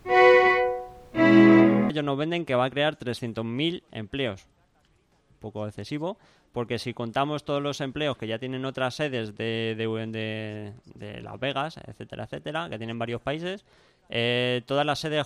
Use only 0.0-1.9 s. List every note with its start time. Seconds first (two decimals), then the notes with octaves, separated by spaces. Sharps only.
0.09 F#4 B4
1.17 B2 G#3 C#4 E4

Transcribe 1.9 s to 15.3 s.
ellos nos venden que va a crear 300.000 empleos. Poco excesivo, porque si contamos todos los empleos que ya tienen otras sedes de, de, de- Las Vegas, etcétera, etcétera, que tienen varios países, eh, todas las sedes